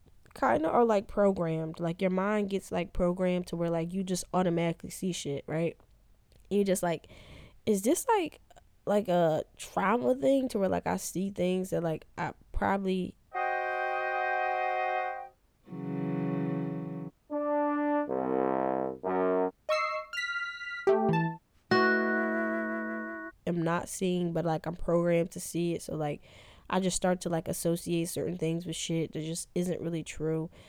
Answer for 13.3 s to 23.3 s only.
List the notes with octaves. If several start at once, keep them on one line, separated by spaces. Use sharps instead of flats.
F#4 C5 D#5 G5
C#3 E3 F#3
D4
C2
F#2
D#5 C#6 E6 C7
F6 B6
A3 G4
E3 A5
A3 E4 F#4 B4 C#6 F#6 A#6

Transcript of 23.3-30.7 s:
am not seeing, but like I'm programmed to see it. So like I just start to like associate certain things with shit that just isn't really true.